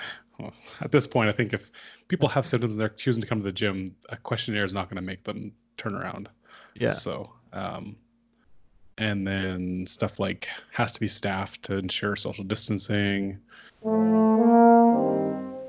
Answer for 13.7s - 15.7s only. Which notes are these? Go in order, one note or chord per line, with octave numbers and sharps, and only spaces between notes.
A2 F3 A3
A#3
G2 D#3 G3 C4